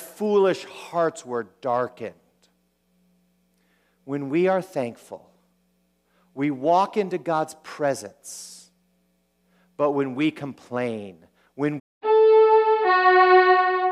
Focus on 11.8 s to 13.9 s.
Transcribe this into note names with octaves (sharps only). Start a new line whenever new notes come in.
A4
F#4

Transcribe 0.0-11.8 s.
foolish hearts were darkened. When we are thankful, we walk into God's presence. But when we complain, when